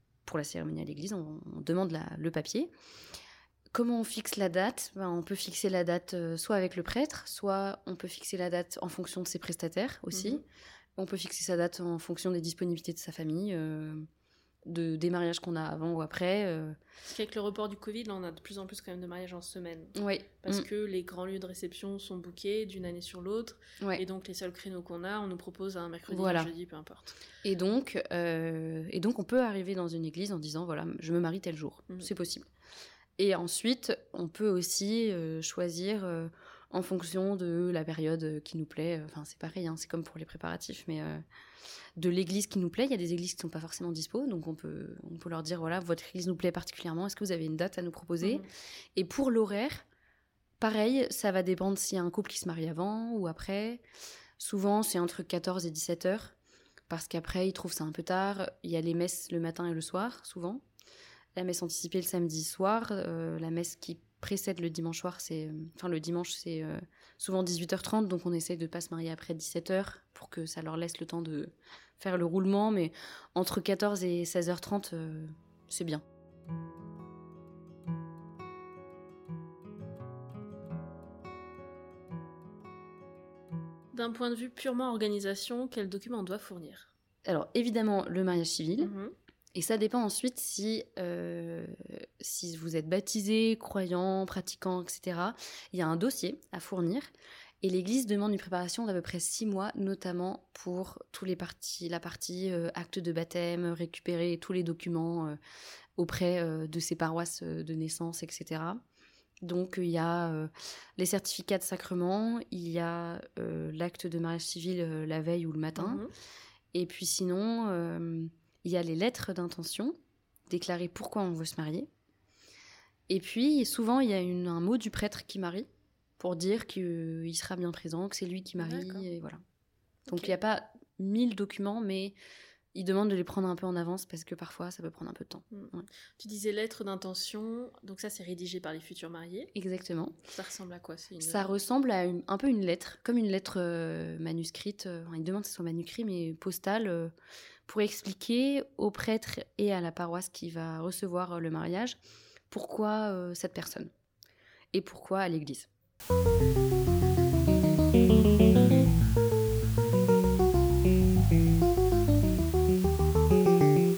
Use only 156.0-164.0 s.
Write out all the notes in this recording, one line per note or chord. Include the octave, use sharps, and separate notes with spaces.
F2 B4
G1 A#4
C3 A4
C3 G4
G1 F#4
F2 F4
C3 F#4
C3 F4
D#2 E4
F#3 D#4
D#3 D#4
D#2 D#4
F#3 A#3
D#2 A3
D#2 G#3
F#3 A3
A2 B3
E3 C4
A#1
A2
A2 A#4
A2 A4
A#1
A2
A#2 A#4
F#3 B4
F#3 A#4
C2 A#4
C2 F#4
C2 F4
C2
F#3
G#1
G#1
E3
G#1
G#1 F4
G#1 F#4
G#2 F4
G#1 D4
F#3 D#4
D#2 E4
D#2 F#4
F#3
D#2 G4
D#2 G4
D#2 A4
F#3 G#4
F3 G4
D3 G4
F3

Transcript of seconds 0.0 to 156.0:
pour la cérémonie à l'église, on, demande le papier. Comment on fixe la date? Ben, On peut fixer la date euh, soit avec le prêtre, soit on peut fixer la date en fonction de ses prestataires aussi. Mhm. On peut fixer sa date en fonction des disponibilités de sa famille, euh, de, des mariages qu'on a avant ou après. Euh. Parce qu'avec le report du Covid, là, on a de plus en plus quand même de mariages en semaine. Oui. Parce mm. que les grands lieux de réception sont bookés d'une année sur l'autre. Et donc, les seuls créneaux qu'on a, on nous propose un mercredi, voilà. un jeudi, peu importe. Et donc, et donc, on peut arriver dans une église en disant, voilà, je me marie tel jour. Mm. C'est possible. Et ensuite, on peut aussi euh, choisir euh, en fonction de la période qui nous plaît. Enfin, c'est pareil, hein, c'est comme pour les préparatifs, mais euh, de l'église qui nous plaît. Il y a des églises qui sont pas forcément dispo, donc on peut on peut leur dire voilà, votre église nous plaît particulièrement. Est-ce que vous avez une date à nous proposer mhm. Et pour l'horaire, pareil, ça va dépendre s'il y a un couple qui se marie avant ou après. Souvent, c'est entre 14 et 17 heures, parce qu'après, ils trouvent ça un peu tard. Il y a les messes le matin et le soir, souvent la messe anticipée le samedi soir, euh, la messe qui précède le dimanche soir, c'est, euh, enfin le dimanche c'est euh, souvent 18h30, donc on essaie de pas se marier après 17h pour que ça leur laisse le temps de faire le roulement, mais entre 14 et 16h30, c'est bien. D'un point de vue purement organisation, quel document on doit fournir? Alors évidemment le mariage civil. Mhm. Et ça dépend ensuite si euh, si vous êtes baptisé, croyant, pratiquant, etc. Il y a un dossier à fournir Et l'Église demande une préparation d'à peu près six mois, notamment pour tous les parties, la partie euh, acte de baptême, récupérer tous les documents euh, auprès euh, de ses paroisses de naissance, etc. Donc il y a les certificats de sacrement, il y a l'acte de mariage civil la veille ou le matin, Mhm. et puis sinon il y a les lettres d'intention, déclarer pourquoi on veut se marier. Et puis souvent il y a une- un mot du prêtre qui marie pour dire qu'il sera bien présent, que c'est lui qui marie, et voilà. Donc il n'y a pas mille documents, mais il demande de les prendre un peu en avance parce que parfois ça peut prendre un peu de temps. Tu disais lettre d'intention, donc ça c'est rédigé par les futurs mariés. Exactement. Ça ressemble à quoi une... Ça ressemble à une- un peu une lettre, comme une lettre euh, manuscrite. euh, enfin, il demande que ce soit manuscrit, mais postale, euh, pour expliquer au prêtre et à la paroisse qui va recevoir euh, le mariage pourquoi euh, cette personne et pourquoi à l'église.